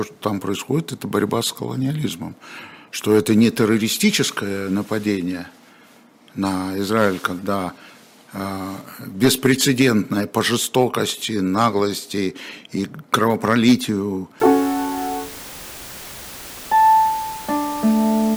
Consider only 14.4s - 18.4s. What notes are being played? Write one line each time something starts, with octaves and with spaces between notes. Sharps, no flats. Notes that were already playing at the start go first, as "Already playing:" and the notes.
C#4 F#4 A4
A5
D4
A3